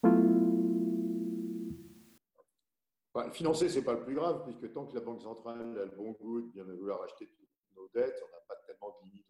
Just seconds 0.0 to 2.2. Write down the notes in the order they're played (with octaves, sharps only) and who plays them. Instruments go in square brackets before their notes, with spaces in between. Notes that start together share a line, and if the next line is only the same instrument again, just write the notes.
[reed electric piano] F#3 A3 B3 E4 F4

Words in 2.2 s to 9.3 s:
Financer, ce n'est pas le plus grave, puisque tant que la Banque centrale a le bon goût de bien vouloir acheter toutes nos dettes, on n'a pas tellement de limite